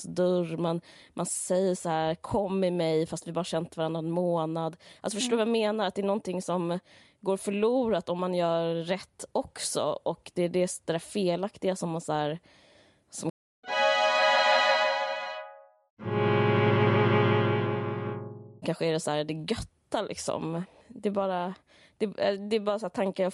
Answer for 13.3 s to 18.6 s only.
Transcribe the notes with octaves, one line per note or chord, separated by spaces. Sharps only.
C#5 D#5 F#5 G#5 B5
A2 C3 F3 F#3 G#3